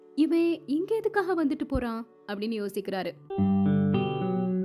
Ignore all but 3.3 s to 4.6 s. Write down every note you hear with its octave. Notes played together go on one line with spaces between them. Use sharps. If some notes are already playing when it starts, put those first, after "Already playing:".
Already playing: G4
G2
D3
B2 G4
F#3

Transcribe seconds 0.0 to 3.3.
இவன் இங்க எதுக்காக வந்துட்டு போறான்? அப்படின்னு யோசிக்கிறாரு.